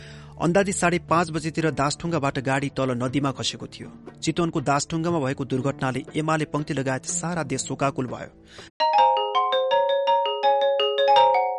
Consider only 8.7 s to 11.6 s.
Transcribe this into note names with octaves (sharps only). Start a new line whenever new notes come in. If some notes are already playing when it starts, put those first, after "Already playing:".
D#5 A#5
G#5
C5 A#5
G#4
F#5 C6
C5
C#5 A#5
C#5
C#5 A#5
G#4
C#5 G#5
C#5
G#4
C#5
G#5
C5 A#5
F#5